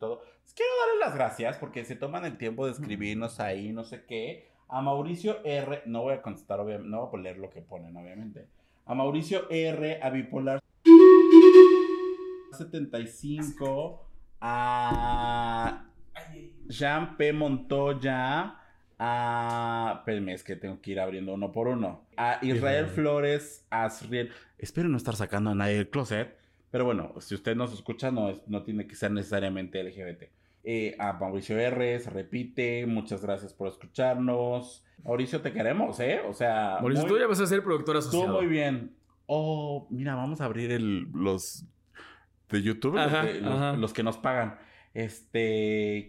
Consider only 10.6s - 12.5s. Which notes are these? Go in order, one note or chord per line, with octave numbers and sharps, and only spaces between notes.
E4
F#4
E4
F#4
F#4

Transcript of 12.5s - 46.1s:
75, a Jean P. Montoya, a. Espérenme, es que tengo que ir abriendo uno por uno. A Israel Flores, a Asriel. Espero no estar sacando a nadie del closet. Pero bueno, si usted nos escucha, no, no tiene que ser necesariamente LGBT. Eh, a Mauricio R, se repite, muchas gracias por escucharnos. Mauricio, te queremos, ¿eh? O sea. Mauricio, tú ya vas a ser productor asociado. Tú muy bien. Oh, mira, vamos a abrir el, los. de YouTube, los, que nos pagan. Este,